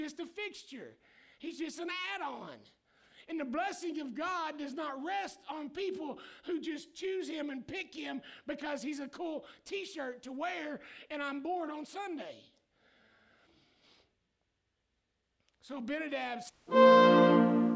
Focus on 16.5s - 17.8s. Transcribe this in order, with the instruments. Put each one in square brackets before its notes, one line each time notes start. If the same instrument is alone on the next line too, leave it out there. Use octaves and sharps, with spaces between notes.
[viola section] F3 A#3 D4 C5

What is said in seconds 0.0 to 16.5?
just a fixture, He's just an add on. And the blessing of God does not rest on people who just choose Him and pick Him because He's a cool t shirt to wear and I'm bored on Sunday. So Benadab's